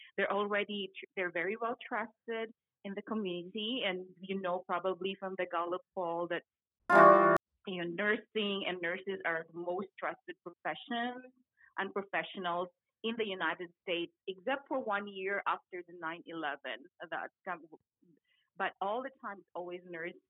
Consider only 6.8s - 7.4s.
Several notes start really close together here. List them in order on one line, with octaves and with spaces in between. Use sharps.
F4 G3 E3 F#4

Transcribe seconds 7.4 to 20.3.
you know, nursing and nurses are the most trusted professions and professionals in the United States, except for one year after the 9/11. That's kind of, but all the time it's always nurse,